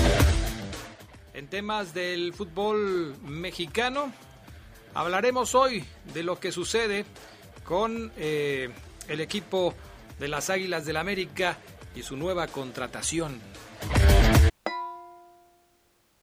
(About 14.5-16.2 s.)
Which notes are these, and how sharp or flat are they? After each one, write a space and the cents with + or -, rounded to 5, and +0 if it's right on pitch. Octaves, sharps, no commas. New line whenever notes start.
F4 +0 B5 +5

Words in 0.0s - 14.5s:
En temas del fútbol mexicano, hablaremos hoy de lo que sucede con eh, el equipo de las Águilas del América y su nueva contratación.